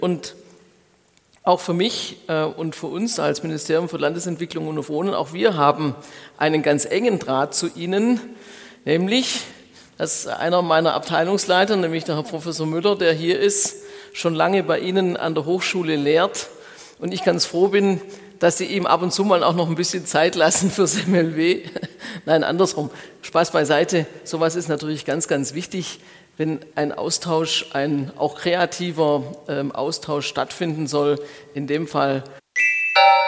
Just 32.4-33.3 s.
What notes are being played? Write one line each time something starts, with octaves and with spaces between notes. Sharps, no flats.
B6 C7 D7 E7
C#5 D5 G5 A#5 E6 F#6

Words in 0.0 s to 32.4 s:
Und auch für mich äh, und für uns als Ministerium für Landesentwicklung und Wohnen, auch wir haben einen ganz engen Draht zu Ihnen, nämlich, dass einer meiner Abteilungsleiter, nämlich der Herr Professor Müller, der hier ist, schon lange bei Ihnen an der Hochschule lehrt. Und ich ganz froh bin, dass Sie ihm ab und zu mal auch noch ein bisschen Zeit lassen fürs MLW. Nein, andersrum. Spaß beiseite. Sowas ist natürlich ganz, ganz wichtig, wenn ein Austausch, ein auch kreativer ähm, Austausch stattfinden soll. In dem Fall